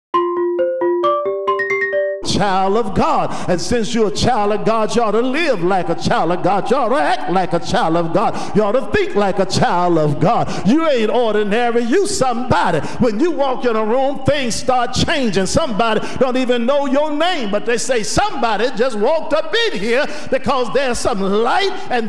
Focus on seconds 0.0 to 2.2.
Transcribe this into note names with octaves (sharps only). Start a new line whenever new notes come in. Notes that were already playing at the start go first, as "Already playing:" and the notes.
F4 C6
F4
C5
F4
D5 D6
G4
G4 C6
A#6
G4 C7
A#6
D5